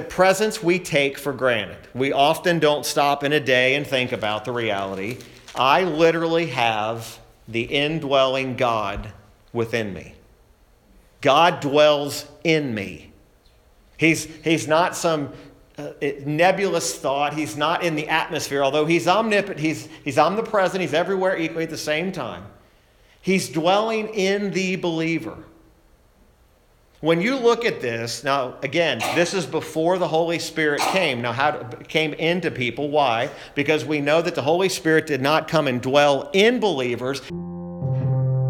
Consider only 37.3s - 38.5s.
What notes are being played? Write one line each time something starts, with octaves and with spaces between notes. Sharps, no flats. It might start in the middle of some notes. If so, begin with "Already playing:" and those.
Already playing: F2 F3
C3
C3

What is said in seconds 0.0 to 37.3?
presence we take for granted. We often don't stop in a day and think about the reality. I literally have the indwelling God within me. God dwells in me. He's, he's not some uh, nebulous thought. He's not in the atmosphere, although he's omnipotent, he's, he's omnipresent, he's everywhere equally at the same time. He's dwelling in the believer. When you look at this, now again, this is before the Holy Spirit came. Now, how came into people? Why? Because we know that the Holy Spirit did not come and dwell in believers